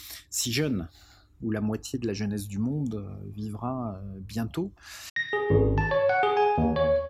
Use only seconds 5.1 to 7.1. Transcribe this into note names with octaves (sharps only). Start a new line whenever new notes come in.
A#6
G#4
G#1
A5
C#5
F#5
G#4
G#5
D#2
C#5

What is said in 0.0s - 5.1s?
si jeune, où la moitié de la jeunesse du monde euh, vivra bientôt.